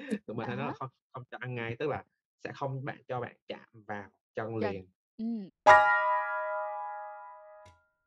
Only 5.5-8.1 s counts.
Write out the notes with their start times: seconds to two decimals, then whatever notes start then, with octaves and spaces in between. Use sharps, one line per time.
5.66 D#5 G#5 B5 D6 F6 A#6